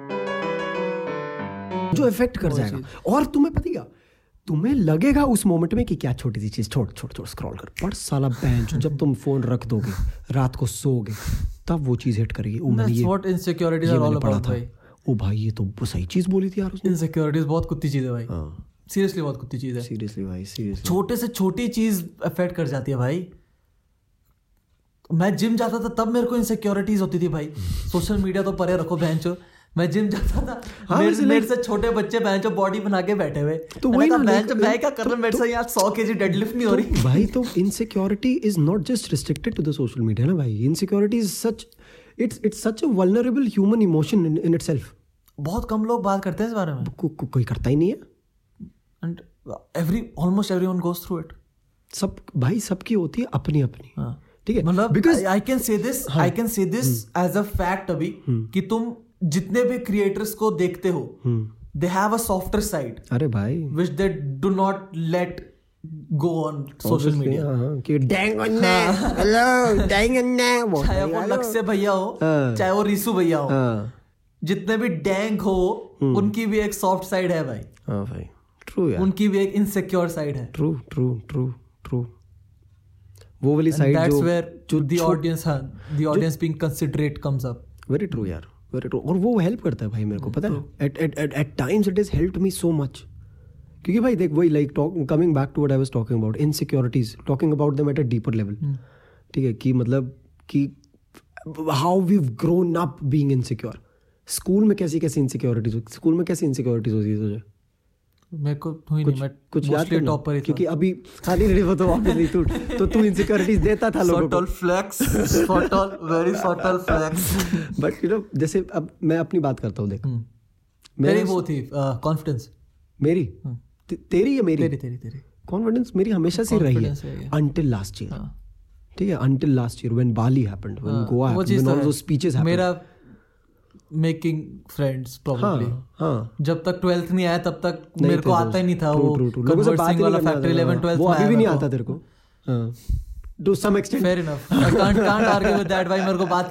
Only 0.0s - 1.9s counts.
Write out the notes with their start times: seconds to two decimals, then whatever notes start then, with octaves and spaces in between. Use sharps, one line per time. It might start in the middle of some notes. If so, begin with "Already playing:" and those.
Already playing: C#3
0.09 G3 B4
0.27 C#5
0.42 E3 B4
0.59 C#5
0.74 F#3 B4
1.07 D3
1.39 G2
1.71 F#3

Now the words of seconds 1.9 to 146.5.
जो इफ़ेक्ट कर जाएगा। और तुम्हें पता क्या तुम्हें लगेगा उस मोमेंट में कि क्या छोटी सी चीज़ छोड़ छोड़ छोड़ स्क्रॉल कर। पर साला बेंच जब तुम फ़ोन रख दोगे रात को सोगे तब वो चीज़ हिट करेगी। ओ भाई। ओ भाई ये तो सही चीज़ बोली थी यार उसने। इनसिक्योरिटीज बहुत कुत्ती चीज़ है भाई। हाँ। सीरियसली बहुत कुत्ती चीज़ है। सीरियसली भाई सीरियसली छोटे से छोटी चीज़ अफेक्ट कर जाती है भाई। मैं जिम जाता था तब मेरे को इनसिक्योरिटीज होती थी भाई। सोशल मीडिया तो परे रखो बहन मैं जिम जाता था हाँ, मेरे, वैसे मेरे से छोटे बच्चे बहन बॉडी बना के बैठे हुए। तो वही ना, बहन मैं क्या कर रहा हूँ? मेरे से यहाँ सौ के जी डेडलिफ्ट नहीं हो रही। भाई तो insecurity is not just restricted to the social media ना भाई? Insecurity is such it's it's such a vulnerable human emotion in itself बहुत कम लोग बात करते हैं इस बारे में। को, को, कोई करता ही नहीं है। And every almost everyone goes through it सब भाई सबकी होती है अपनी अपनी। हाँ। ठीक है? मतलब because I can say this I can say this as a fact अभी कि तुम जितने भी क्रिएटर्स को देखते हो they have a softer side अरे भाई। Which they do not let go on social media हाँ, हाँ, कि डैंग अन्ने हेलो डैंग अन्ने चाहे वो लक्ष्य भैया हो हाँ। चाहे वो रिसु भैया हो हाँ। जितने भी डैंग हो उनकी भी एक सॉफ्ट साइड है भाई। हाँ भाई। ट्रू यार उनकी भी एक इनसिक्योर साइड है। ट्रू ट्रू ट्रू ट्रू वो वाली साइड दैट्स वेयर जो द ऑडियंस हाँ the audience being considerate comes up very true यार. वेरी ट्रू और वो हेल्प करता है भाई मेरे को पता है? At at at at times it is help me so much क्योंकि भाई देख वही like talk coming back to what I was talking about insecurities talking about them at a deeper level ठीक है कि मतलब कि how we grown up being insecure school में कैसी कैसी इनसिक्योरिटीज स्कूल में कैसी इनसिक्योरिटीज होती है तुझे मेरे को हुई नहीं मैं कुछ याद मोस्टली करना टॉप पर ही क्योंकि अभी हाँ नहीं नहीं वो तो ऑब्वियसली तू तो तू इनसिक्योरिटीज देता था लोगों को। Flex subtle very subtle flex. But you know जैसे अब मैं अपनी बात करता हूँ देख। हम्म। मेरे तेरी वो थी कॉन्फिडेंस मेरी? तेरी या मेरी? तेरी तेरी तेरी। कॉन्फिडेंस मेरी हमेशा से रही है। है। अंटिल लास्ट ईयर हाँ। ठीक है? Until last year when Bali happened when हाँ, गोवा व्हेन तो ऑल दोस स्पीचेस हैपेंड मेरा मेकिंग फ्रेंड्स प्रोबेबली जब तक ट्वेल्थ नहीं आया तब तक मेरे को आता ही नहीं था वो conversing वाला फैक्टर आता 11 12 में अभी भी नहीं आता तेरे को। To some extent fair enough I can't can't argue with that भाई मेरे को बात